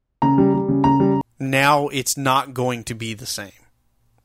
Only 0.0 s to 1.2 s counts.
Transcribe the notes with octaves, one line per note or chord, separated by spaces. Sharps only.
C#3 A#5
G3
G3
C#3
C#3 A#5
G3